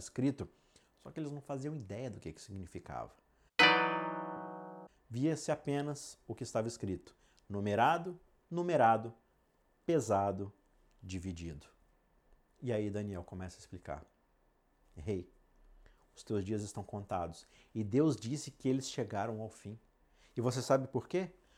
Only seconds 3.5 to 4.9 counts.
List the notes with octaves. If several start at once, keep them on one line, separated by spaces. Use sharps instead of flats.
E3 F#3 D#4 B4 D5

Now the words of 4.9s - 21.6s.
Via-se apenas o que estava escrito: numerado, numerado, pesado, dividido. E aí Daniel começa a explicar: Rei, os teus dias estão contados. E Deus disse que eles chegaram ao fim. E você sabe por quê?